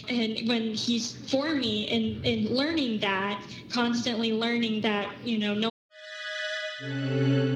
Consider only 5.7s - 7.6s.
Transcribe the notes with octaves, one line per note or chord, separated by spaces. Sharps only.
D#5 F#6 G#6 A6 B6
C3 C#4 A4 F#6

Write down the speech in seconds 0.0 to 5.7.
And when he's for me and, and learning that, constantly learning that, you know, no